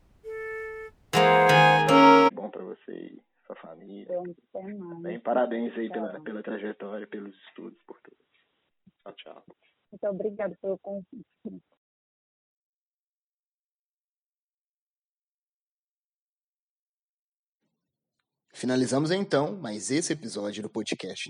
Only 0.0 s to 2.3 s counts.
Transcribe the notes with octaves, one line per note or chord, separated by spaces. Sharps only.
A4
E3 G#3 A#3 G#4 C5 F#5
D#3 G#5
A#3 C#4 A#4 E6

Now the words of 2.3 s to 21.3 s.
bom para você e sua família. Bem, parabéns aí pela, pela trajetória, pelos estudos, por tudo. Tchau, tchau. Muito obrigada pelo convite. Finalizamos então mais esse episódio do podcast